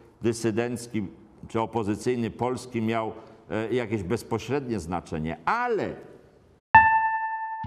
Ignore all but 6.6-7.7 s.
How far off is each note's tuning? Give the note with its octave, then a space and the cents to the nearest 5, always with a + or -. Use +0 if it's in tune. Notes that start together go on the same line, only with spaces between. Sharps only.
A5 +15